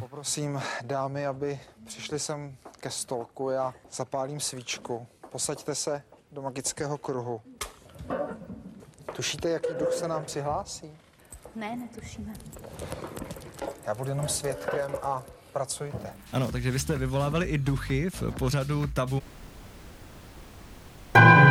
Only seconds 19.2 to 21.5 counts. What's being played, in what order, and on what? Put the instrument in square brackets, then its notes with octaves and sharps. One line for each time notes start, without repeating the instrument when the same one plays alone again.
[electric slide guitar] A#2 E3 [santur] B4 G5 C6
[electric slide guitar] C#3 D4 G#4